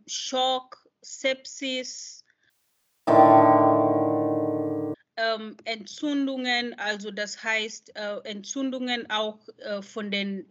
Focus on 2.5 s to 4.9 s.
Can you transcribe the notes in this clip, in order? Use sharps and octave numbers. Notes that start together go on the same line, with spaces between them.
A2 D3 D#3